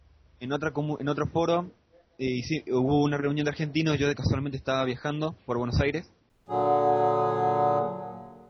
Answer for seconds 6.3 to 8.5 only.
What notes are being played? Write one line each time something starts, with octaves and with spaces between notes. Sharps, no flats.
A#2 D3 F#3 G#4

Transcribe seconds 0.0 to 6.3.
En, otra en otro foro eh, hubo una reunión de argentinos, yo casualmente estaba viajando por Buenos Aires